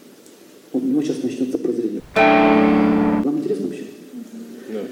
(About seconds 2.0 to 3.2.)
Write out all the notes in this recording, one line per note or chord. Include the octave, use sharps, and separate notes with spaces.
F#2 A2 A3 D4 G5